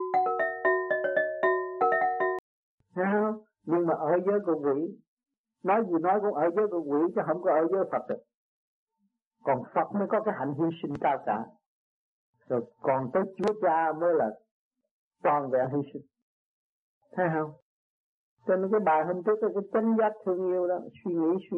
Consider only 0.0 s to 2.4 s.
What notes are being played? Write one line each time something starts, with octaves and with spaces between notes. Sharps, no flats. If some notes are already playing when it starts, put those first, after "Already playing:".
Already playing: F#4
F#5
A#4
E5
F#4 E5
D#5
C#5
D#5
F#4 E5
A#4 F#5
E5
F#5
F#4 E5